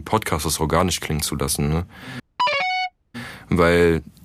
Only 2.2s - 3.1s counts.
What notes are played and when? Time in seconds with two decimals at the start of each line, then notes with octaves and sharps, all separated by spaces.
2.40 B5
2.47 D5
2.54 C#5
2.60 F#5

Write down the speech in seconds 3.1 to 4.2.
Mhm. Weil